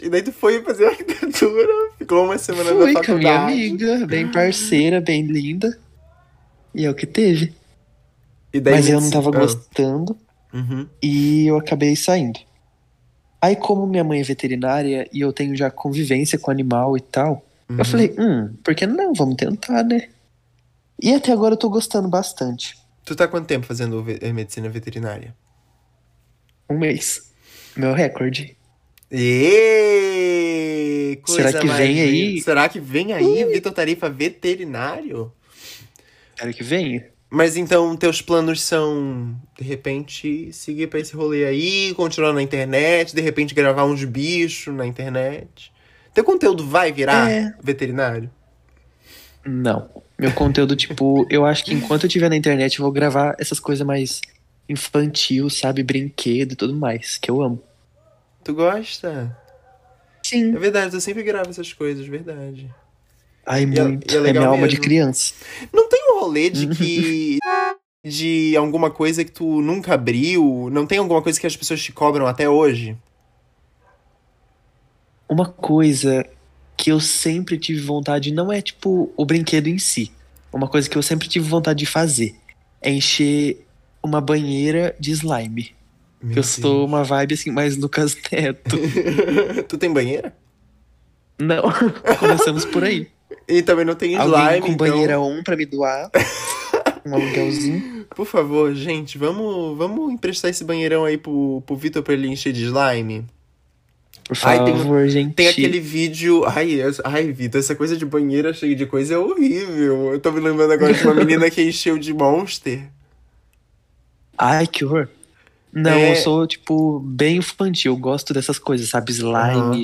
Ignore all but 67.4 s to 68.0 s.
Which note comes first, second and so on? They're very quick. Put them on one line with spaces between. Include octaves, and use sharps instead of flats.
G#5 F#4 G4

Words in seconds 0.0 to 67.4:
E daí tu foi fazer arquitetura. Ficou uma semana Fui na com a minha faculdade. amiga, bem parceira, bem linda. E é o que teve. Mas eu não tava Ah. gostando. Uhum. e eu acabei saindo. Aí, como minha mãe é veterinária e eu tenho já convivência com animal e tal, Uhum. eu falei, hum, por que não? Vamos tentar, né? E até agora eu tô gostando bastante. Tu tá quanto tempo fazendo ve- eh, medicina veterinária? Um mês. Meu recorde. E Será que vem aí? Será que vem aí Vitor Tarifa veterinário? Quero que venha. Mas então teus planos são, de repente, seguir pra esse rolê aí, continuar na internet, de repente gravar uns bichos na internet. Teu conteúdo vai virar É. veterinário? Não. Meu conteúdo, tipo, eu acho que enquanto eu estiver na internet eu vou gravar essas coisas mais infantil, sabe? Brinquedo e tudo mais, que eu amo. Tu gosta? Sim. É verdade, eu sempre gravo essas coisas, verdade. Ai, E é- muito. é É, legal minha alma de mesmo. criança. Não tem um rolê de que.